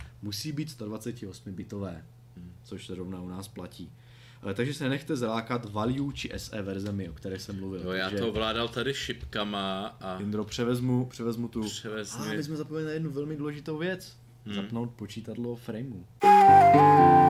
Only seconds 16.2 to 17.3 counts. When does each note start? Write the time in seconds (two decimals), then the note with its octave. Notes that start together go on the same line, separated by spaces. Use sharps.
16.23 G3 G#5
16.41 G5
16.48 G1
16.61 F5
16.74 D3
16.79 G#5
16.97 F2 G5